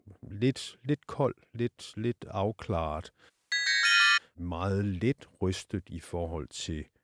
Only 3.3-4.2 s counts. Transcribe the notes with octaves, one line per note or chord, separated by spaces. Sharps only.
G#6 B6
G6 A#6 B6 C#7
F6 A6 D#7 F#7 G7
D6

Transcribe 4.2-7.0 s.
meget lidt rystet i forhold til